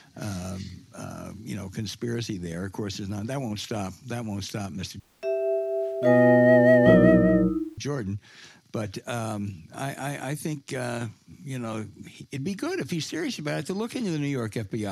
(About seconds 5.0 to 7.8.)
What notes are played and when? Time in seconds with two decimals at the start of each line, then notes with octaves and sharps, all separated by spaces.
5.23 G4 E5
6.03 B2 F4 B4 D#5 G#5
6.86 A#1 F#3 D#4 E4 A#4